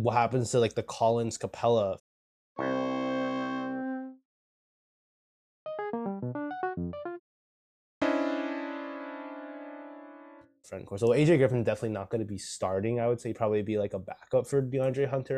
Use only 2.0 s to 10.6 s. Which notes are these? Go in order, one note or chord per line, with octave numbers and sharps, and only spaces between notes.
C2 C4 C5 C#6
D#5
G#4
A#3
G3
B2
D4
F#5
F#4
F2
D5
F4
C#4 D4 E4 C5 D#5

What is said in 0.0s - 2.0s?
what happens to like the Collins Capela